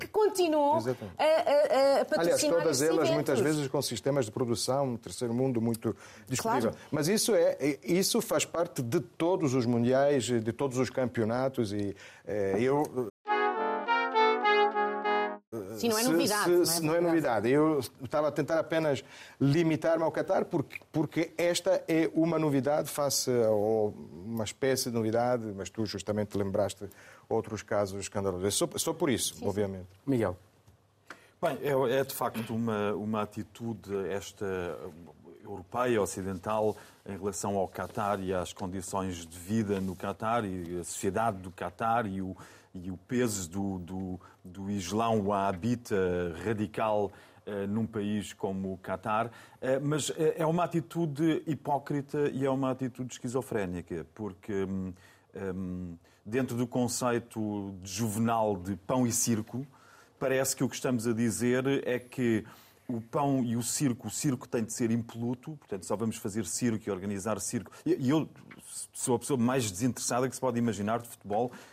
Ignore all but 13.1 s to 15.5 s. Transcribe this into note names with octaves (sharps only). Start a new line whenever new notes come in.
B3 D#4 F#4 G#4
G#3 B3 D4 F4 A4
C4 F4 A#4
B3 D4 F#4 A4
A3 C#4 F#4 G#4
G#3 C#4 F#4 G#4
G#3 B3 D#4 F#4 G#4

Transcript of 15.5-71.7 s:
Sim, não é novidade. Se, não, é, não é novidade. Eu estava a tentar apenas limitar-me ao Qatar porque, porque esta é uma novidade face a uma espécie de novidade, mas tu justamente lembraste outros casos escandalosos. Só, só por isso, sim, obviamente. Sim. Miguel. Bem, é, é, de facto uma, uma atitude esta europeia, ocidental, em relação ao Qatar e às condições de vida no Qatar e a sociedade do Qatar e o, e o peso do, do, do Islão wahhabita radical uh, num país como o Qatar, uh, mas uh, é uma atitude hipócrita e é uma atitude esquizofrénica, porque um, um, dentro do conceito juvenal de pão e circo, parece que o que estamos a dizer é que o pão e o circo, o circo tem de ser impoluto, portanto só vamos fazer circo e organizar circo. E eu sou a pessoa mais desinteressada que se pode imaginar de futebol,